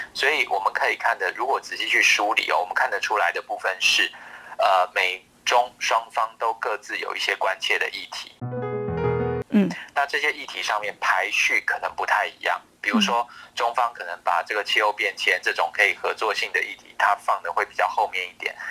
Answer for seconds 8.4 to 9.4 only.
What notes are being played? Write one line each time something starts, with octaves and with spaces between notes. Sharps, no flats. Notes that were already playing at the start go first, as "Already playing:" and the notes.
B2
B4
B3
G#4
G#3
E2
A#4
B2 G#4
B3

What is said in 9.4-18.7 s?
嗯，那这些议题上面排序可能不太一样，比如说中方可能把这个气候变迁这种可以合作性的议题，它放的会比较后面一点，